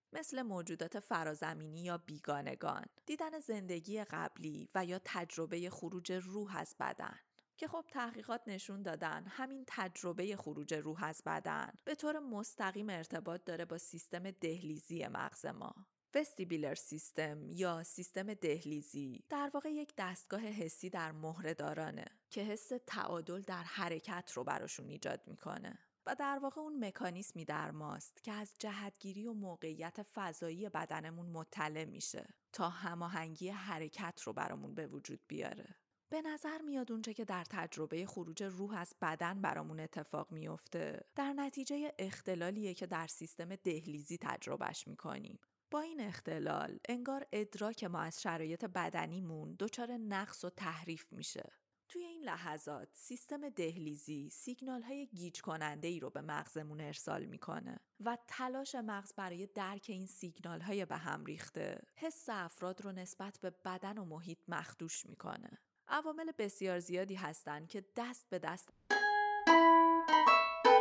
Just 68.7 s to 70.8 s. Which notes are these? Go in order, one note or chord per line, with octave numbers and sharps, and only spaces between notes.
G#4 G#5
E4 B5
D#4 B5
E5 C#6
A4 B4 G5